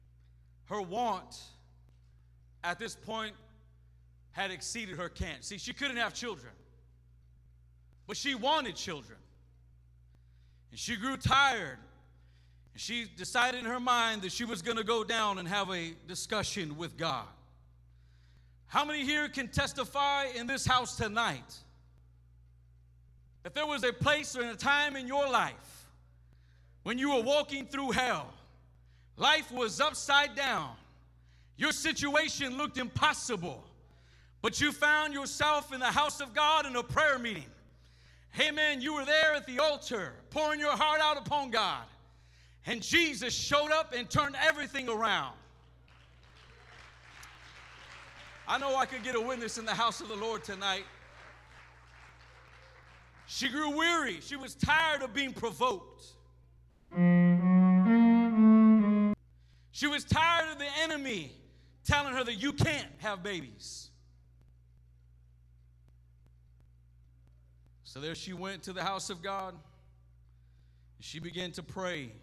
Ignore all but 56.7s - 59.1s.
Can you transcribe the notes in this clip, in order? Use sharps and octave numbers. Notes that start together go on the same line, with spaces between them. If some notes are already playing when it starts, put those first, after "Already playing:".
F3
F#3
A#3
A3
G#3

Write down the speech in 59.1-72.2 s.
She was tired of the enemy telling her that you can't have babies. So there she went to the house of God. She began to pray.